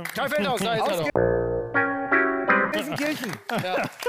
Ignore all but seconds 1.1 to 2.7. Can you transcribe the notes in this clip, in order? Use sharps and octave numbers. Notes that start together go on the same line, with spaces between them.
A#1
C#4 A#4 G5 G#5
C#4 E4 F#4 G4
G3 G#3 C4 B4 D5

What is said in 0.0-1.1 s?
Kai Feldhaus, da ist Aus er doch.